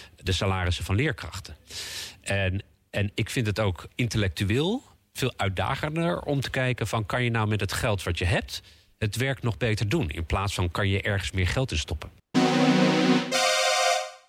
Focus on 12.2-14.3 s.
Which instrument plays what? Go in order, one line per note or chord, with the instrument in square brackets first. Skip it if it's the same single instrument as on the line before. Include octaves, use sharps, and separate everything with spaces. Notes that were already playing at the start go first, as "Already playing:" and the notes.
[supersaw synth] D#3 F#3 B3 C4
C5 D#5 F5 F#5 D6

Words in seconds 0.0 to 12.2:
de salarissen van leerkrachten. En, en ik vind het ook intellectueel veel uitdagender om te kijken van kan je nou met het geld wat je hebt het werk nog beter doen in plaats van kan je ergens meer geld in stoppen.